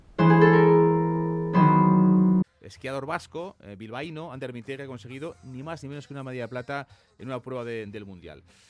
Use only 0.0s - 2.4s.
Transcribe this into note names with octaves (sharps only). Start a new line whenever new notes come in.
E3 G#3 B3 C5
G#4
A4
A#4
D#3 F#3 B3 C5